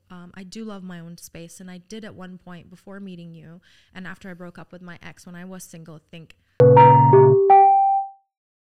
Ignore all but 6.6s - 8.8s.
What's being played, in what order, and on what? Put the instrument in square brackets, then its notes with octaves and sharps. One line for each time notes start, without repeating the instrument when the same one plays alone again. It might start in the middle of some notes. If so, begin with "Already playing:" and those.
Already playing: [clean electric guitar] A#2 C#3 [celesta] B4
[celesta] A#5
G4
G5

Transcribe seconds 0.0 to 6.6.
Um, I do love my own space. And I did at one point before meeting you and after I broke up with my ex when I was single, think